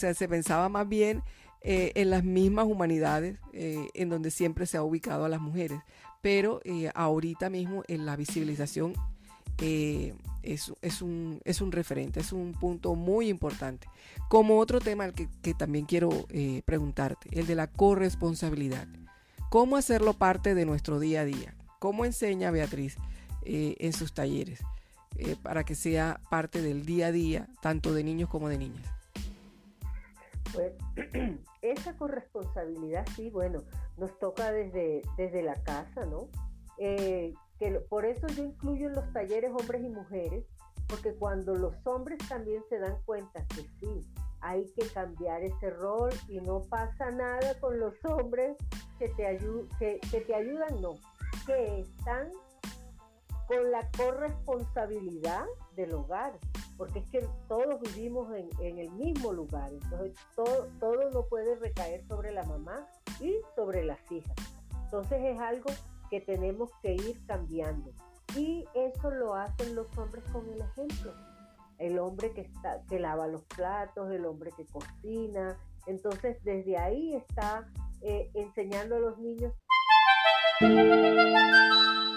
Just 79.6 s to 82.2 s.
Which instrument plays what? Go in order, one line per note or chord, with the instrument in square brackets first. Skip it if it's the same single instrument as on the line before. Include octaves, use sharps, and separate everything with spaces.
[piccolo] C6
A5
G5
E5
E5
[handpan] A3 E4 A4 [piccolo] F5
[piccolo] G5
F5
E5
F5
A5
G6
E6